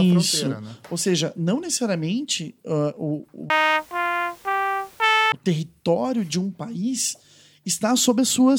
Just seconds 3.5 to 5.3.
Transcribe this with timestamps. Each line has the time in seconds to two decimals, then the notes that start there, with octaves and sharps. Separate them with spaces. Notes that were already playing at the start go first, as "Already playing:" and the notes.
Already playing: D#4
3.93 F4
4.46 G4
5.00 A4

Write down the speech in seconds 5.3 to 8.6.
o território de um país está sob a sua